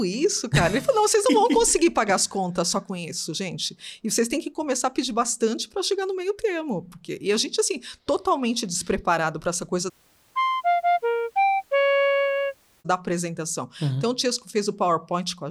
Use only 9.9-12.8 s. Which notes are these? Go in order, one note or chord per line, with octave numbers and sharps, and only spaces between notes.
C6
F5
F5
A#4
G5
C#5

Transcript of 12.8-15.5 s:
da apresentação. Uhum. Então o Chesco fez o PowerPoint com a